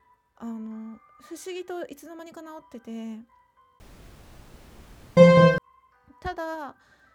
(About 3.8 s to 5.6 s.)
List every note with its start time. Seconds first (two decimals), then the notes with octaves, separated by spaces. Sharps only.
5.17 F3 C5
5.37 E3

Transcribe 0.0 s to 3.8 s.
あの不思議といつの間にか治ってて